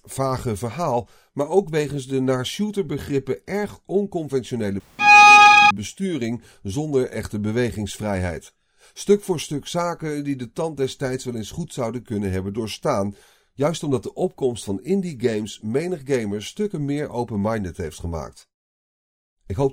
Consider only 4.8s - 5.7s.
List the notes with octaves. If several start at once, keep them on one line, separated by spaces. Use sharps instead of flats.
G#5 D#6